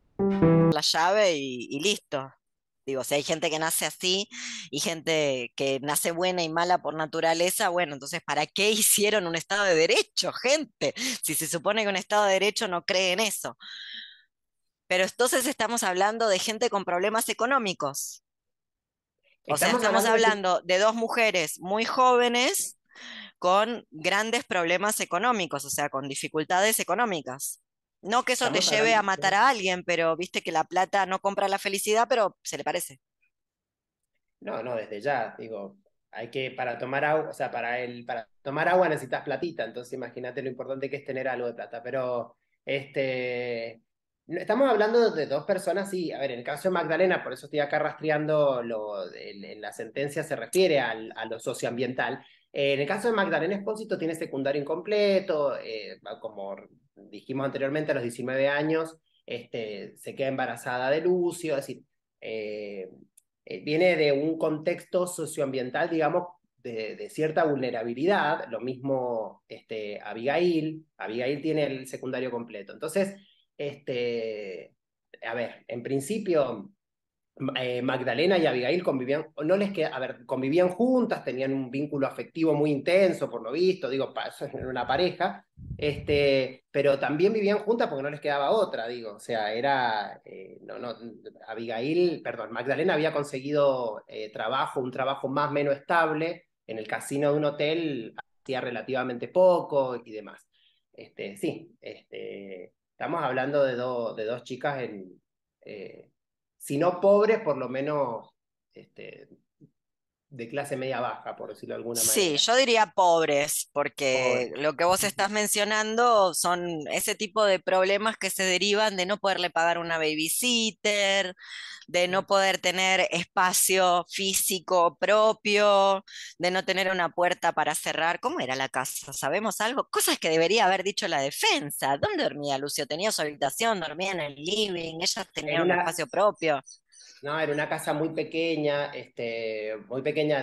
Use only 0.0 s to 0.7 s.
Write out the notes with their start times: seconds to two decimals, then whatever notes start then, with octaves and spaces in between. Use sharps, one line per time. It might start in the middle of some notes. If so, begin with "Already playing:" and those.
0.19 G3
0.42 E3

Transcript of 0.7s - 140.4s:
la llave y listo. Digo, si hay gente que nace así y gente que nace buena y mala por naturaleza, bueno, entonces, ¿para qué hicieron un Estado de Derecho, gente? Si se supone que un Estado de Derecho no cree en eso. Pero entonces estamos hablando de gente con problemas económicos. O sea, estamos hablando de dos mujeres muy jóvenes con grandes problemas económicos, o sea, con dificultades económicas. No que eso te lleve a matar a alguien, pero viste que la plata no compra la felicidad, pero se le parece. No, no, desde ya, digo, hay que, para tomar agua, o sea, para, el, para tomar agua necesitas platita, entonces imagínate lo importante que es tener algo de plata, pero este, estamos hablando de dos personas, sí, a ver, en el caso de Magdalena, por eso estoy acá rastreando, lo, en, la sentencia se refiere a lo socioambiental, en el caso de Magdalena Espósito tiene secundario incompleto, eh, como dijimos anteriormente, a los 19 años este, se queda embarazada de Lucio, es decir, eh, eh, viene de un contexto socioambiental, digamos, de, cierta vulnerabilidad, lo mismo este, Abigail, Abigail tiene el secundario completo. Entonces, este, a ver, en principio, eh, Magdalena y Abigail convivían, no les queda, a ver, convivían juntas, tenían un vínculo afectivo muy intenso, por lo visto, digo, en una pareja, este, pero también vivían juntas porque no les quedaba otra, digo, o sea, era, eh, no, no, Abigail, perdón, Magdalena había conseguido eh, trabajo, un trabajo más o menos estable en el casino de un hotel, hacía relativamente poco y demás. Este, sí, este, estamos hablando de, de dos chicas en si no pobres, por lo menos este, de clase media baja, por decirlo de alguna manera. Sí, yo diría pobres, porque lo que vos estás mencionando son ese tipo de problemas que se derivan de no poderle pagar una babysitter, de no poder tener espacio físico propio, de no tener una puerta para cerrar. ¿Cómo era la casa? ¿Sabemos algo? Cosas que debería haber dicho la defensa. ¿Dónde dormía Lucio? ¿Tenía su habitación? ¿Dormía en el living? ¿Ella tenía un espacio propio? No, era una casa muy pequeña, este, muy pequeña.